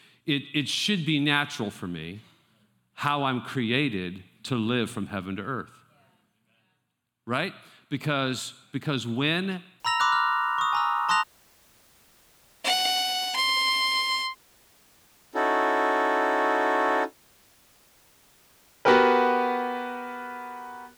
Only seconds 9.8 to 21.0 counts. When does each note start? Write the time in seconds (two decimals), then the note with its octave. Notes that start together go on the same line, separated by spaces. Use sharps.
9.85 A#5 B5 E6 A#6 F7
10.00 B5 C6 D6 E6 F#6
10.12 F6
10.58 C#6 D#6
10.73 G#5 A#5 E6
11.09 A5 C6 D#6 F#6 A#6 F7
12.65 F#5
13.36 C6
15.35 C#4 D#4 E4 F#4 A4
18.85 B3 F#4 G4 A#4 B4